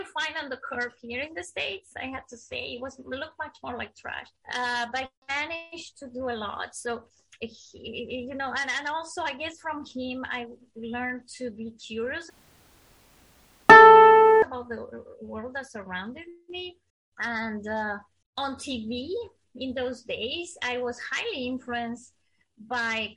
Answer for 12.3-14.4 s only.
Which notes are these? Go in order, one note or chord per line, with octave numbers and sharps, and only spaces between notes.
A4